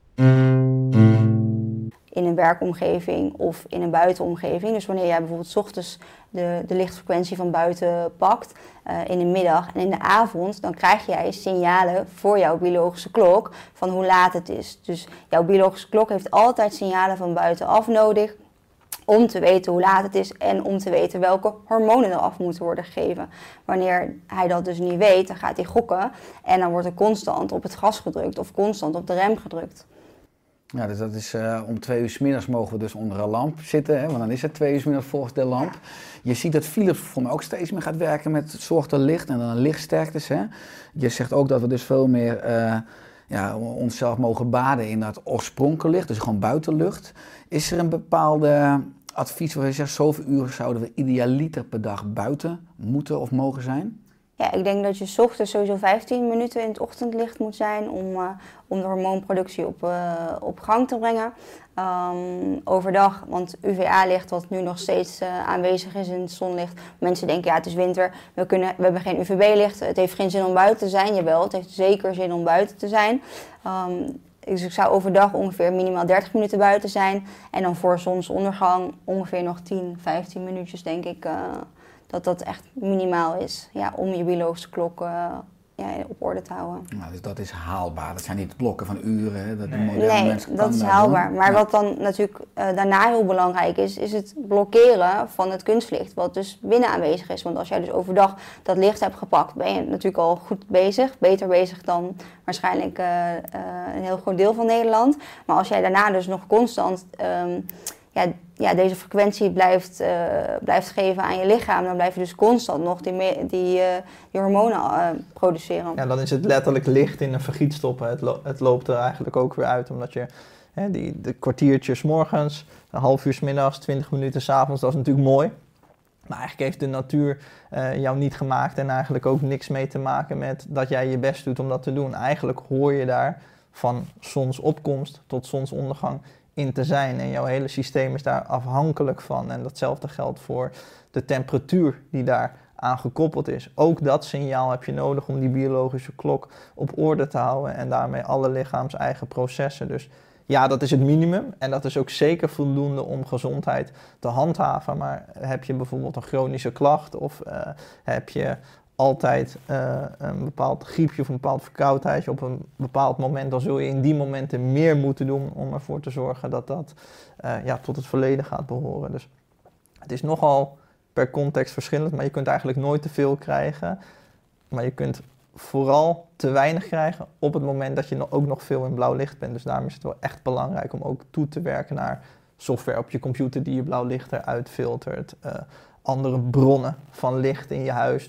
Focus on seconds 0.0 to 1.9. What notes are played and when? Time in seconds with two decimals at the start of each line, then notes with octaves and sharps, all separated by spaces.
0.19 C3
0.94 A2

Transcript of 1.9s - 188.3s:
In een werkomgeving of in een buitenomgeving. Dus wanneer jij bijvoorbeeld ochtends de, de lichtfrequentie van buiten pakt, uh, in de middag en in de avond, dan krijg jij signalen voor jouw biologische klok van hoe laat het is. Dus jouw biologische klok heeft altijd signalen van buitenaf nodig om te weten hoe laat het is en om te weten welke hormonen er af moeten worden gegeven. Wanneer hij dat dus niet weet, dan gaat hij gokken en dan wordt er constant op het gas gedrukt of constant op de rem gedrukt. Ja, dus dat is uh, om twee uur s middags mogen we dus onder een lamp zitten, hè, want dan is het twee uur s middags volgens de lamp. Ja. Je ziet dat Philips voor mij ook steeds meer gaat werken met zorg licht en dan lichtsterktes. Hè. Je zegt ook dat we dus veel meer uh, ja, onszelf mogen baden in dat oorspronkelijke licht, dus gewoon buitenlucht. Is er een bepaalde advies waar je zegt, zoveel uur zouden we idealiter per dag buiten moeten of mogen zijn? Ja, ik denk dat je ochtends sowieso 15 minuten in het ochtendlicht moet zijn om, uh, om de hormoonproductie op, uh, op gang te brengen. Um, overdag, want UVA-licht, wat nu nog steeds uh, aanwezig is in het zonlicht. Mensen denken, ja, het is winter, we, kunnen, we hebben geen UVB-licht, het heeft geen zin om buiten te zijn. Jawel, het heeft zeker zin om buiten te zijn. Um, dus ik zou overdag ongeveer minimaal 30 minuten buiten zijn. En dan voor zonsondergang ongeveer nog 10, 15 minuutjes, denk ik dat dat echt minimaal is ja, om je biologische klok uh, ja, op orde te houden. Nou, dus dat is haalbaar. Dat zijn niet blokken van uren. Hè, dat nee, nee dat is haalbaar. Maar wat dan natuurlijk uh, daarna heel belangrijk is, is het blokkeren van het kunstlicht. Wat dus binnen aanwezig is. Want als jij dus overdag dat licht hebt gepakt, ben je natuurlijk al goed bezig. Beter bezig dan waarschijnlijk uh, een heel groot deel van Nederland. Maar als jij daarna dus nog constant... Um, ja, ja, deze frequentie blijft, uh, blijft geven aan je lichaam, dan blijf je dus constant nog die, die, uh, die hormonen uh, produceren. Ja, dan is het letterlijk licht in een vergiet stoppen. Het, het loopt er eigenlijk ook weer uit, omdat je hè, die de kwartiertjes morgens, een half uur middags, twintig minuten s avonds, dat is natuurlijk mooi. Maar eigenlijk heeft de natuur jou niet gemaakt en eigenlijk ook niks mee te maken met dat jij je best doet om dat te doen. Eigenlijk hoor je daar van zonsopkomst tot zonsondergang in te zijn. En jouw hele systeem is daar afhankelijk van. En datzelfde geldt voor de temperatuur die daar aan gekoppeld is. Ook dat signaal heb je nodig om die biologische klok op orde te houden en daarmee alle lichaams eigen processen. Dus ja, dat is het minimum en dat is ook zeker voldoende om gezondheid te handhaven. Maar heb je bijvoorbeeld een chronische klacht of uh, heb je altijd uh, een bepaald griepje of een bepaald verkoudheidje op een bepaald moment, dan zul je in die momenten meer moeten doen om ervoor te zorgen dat dat uh, ja, tot het verleden gaat behoren. Dus het is nogal per context verschillend, maar je kunt eigenlijk nooit te veel krijgen. Maar je kunt vooral te weinig krijgen op het moment dat je ook nog veel in blauw licht bent. Dus daarom is het wel echt belangrijk om ook toe te werken naar software op je computer die je blauw licht eruit filtert. Uh, andere bronnen van licht in je huis.